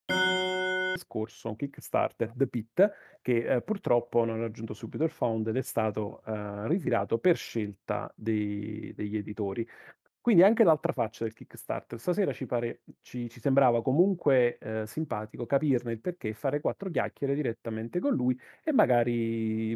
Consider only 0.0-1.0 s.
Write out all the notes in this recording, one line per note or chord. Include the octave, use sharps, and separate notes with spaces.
F#3 F#6 C7 G7